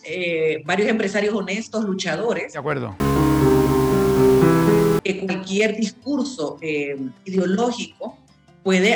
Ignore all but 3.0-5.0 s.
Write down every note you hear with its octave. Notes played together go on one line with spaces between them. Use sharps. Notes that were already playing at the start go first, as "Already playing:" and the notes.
Already playing: C#2
D#3
C3
C3
G3
C3
E3
G#3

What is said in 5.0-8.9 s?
que cualquier discurso eh, ideológico puede